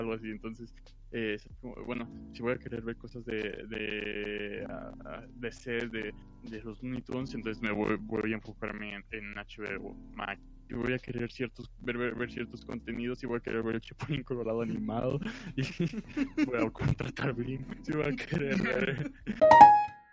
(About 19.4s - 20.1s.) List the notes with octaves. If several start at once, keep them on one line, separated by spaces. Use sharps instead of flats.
D#5
A#5
G#5